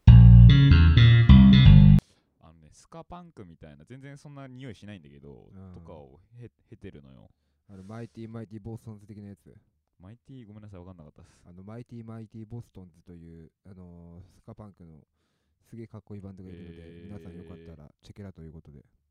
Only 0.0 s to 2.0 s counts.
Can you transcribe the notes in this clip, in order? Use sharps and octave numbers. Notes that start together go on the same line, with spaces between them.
A#1
C#3
E2
A#2
C2
C3
G1